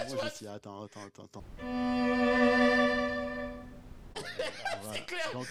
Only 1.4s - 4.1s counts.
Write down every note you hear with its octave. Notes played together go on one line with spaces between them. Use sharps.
B3 D5